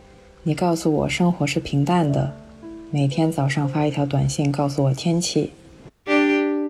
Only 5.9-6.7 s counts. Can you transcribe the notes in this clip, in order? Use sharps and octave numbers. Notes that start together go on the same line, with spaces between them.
D4 G4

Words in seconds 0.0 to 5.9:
你告诉我生活是平淡的，每天早上发一条短信告诉我天气，